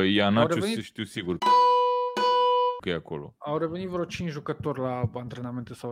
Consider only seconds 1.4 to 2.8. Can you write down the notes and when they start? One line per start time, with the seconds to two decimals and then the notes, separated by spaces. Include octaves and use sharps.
1.42 B4 B5
2.17 B4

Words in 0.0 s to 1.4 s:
Ianaciu revenit, știu sigur